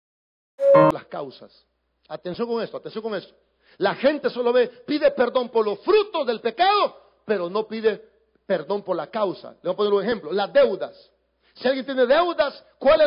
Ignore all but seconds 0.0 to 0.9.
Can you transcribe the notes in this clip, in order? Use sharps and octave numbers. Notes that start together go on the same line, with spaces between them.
C#5
D#3 C6